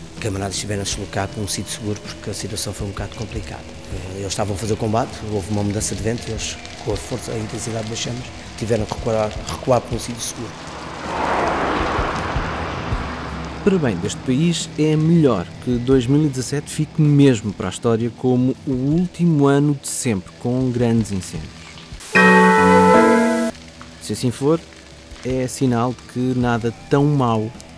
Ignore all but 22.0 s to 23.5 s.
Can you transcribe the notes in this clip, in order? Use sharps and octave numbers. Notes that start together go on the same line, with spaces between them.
F#3 A4 B4 G6 A#6 D#7
F#2
A#3 E4